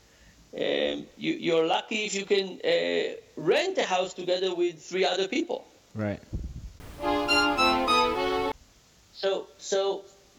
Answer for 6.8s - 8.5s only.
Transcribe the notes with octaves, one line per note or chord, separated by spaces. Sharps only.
D4 F4 G#4
D4 F4 G#4 F6
A3 C4 F4 E6
B3 E4 A4 D#6
C#4 F#4 A4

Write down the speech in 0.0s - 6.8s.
um, you, are lucky if you can uh, rent a house together with three other people. Right.